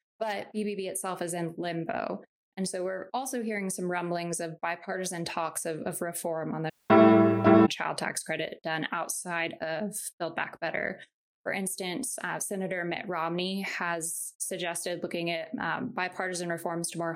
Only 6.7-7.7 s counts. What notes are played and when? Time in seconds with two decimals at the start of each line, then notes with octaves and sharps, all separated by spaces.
6.90 A2 G3 E4
7.44 A2 G3 E4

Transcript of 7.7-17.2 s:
child tax credit done outside of Build Back Better. For instance, uh, Senator Mitt Romney has suggested looking at um, bipartisan reforms to more